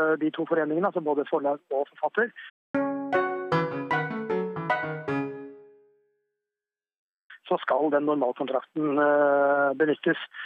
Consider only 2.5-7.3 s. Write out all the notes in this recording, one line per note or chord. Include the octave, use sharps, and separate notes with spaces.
C#4
F#4 C#5 F#5
E3 B4
C#3
D#3 F#5 B5
A3
F#3 A4
E3
D#5 F#5 B5
D#3
C#3 G#4